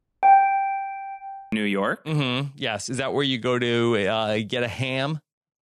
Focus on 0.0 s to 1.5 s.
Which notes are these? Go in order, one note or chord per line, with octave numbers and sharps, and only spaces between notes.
G5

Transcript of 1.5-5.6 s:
New York. Mm-hmm. Yes, is that where you go to uh, get a ham?